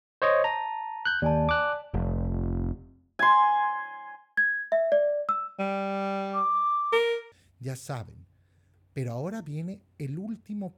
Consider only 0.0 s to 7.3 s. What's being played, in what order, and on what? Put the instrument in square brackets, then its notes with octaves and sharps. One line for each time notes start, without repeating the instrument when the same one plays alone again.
[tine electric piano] C5 C#5 D#5
[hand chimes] A5 [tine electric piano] A#5
[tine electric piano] F#6 G6
[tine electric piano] D#2 [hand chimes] D5 G#5 A5
[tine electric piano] D6 F#6
[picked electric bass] F1
[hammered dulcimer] G#5 C6
[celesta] G#6
E5
D5
E6
[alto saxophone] G3
[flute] D6
[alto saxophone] A#4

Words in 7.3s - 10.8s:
ya saben. Pero ahora viene el último